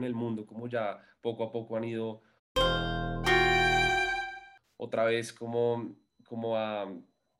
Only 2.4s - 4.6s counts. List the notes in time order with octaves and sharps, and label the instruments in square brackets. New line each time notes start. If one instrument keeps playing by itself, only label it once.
[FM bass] E1 [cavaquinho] C5 F5
[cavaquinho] F4 F#4 [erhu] G5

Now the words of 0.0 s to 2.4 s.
en el mundo, como ya poco a poco han ido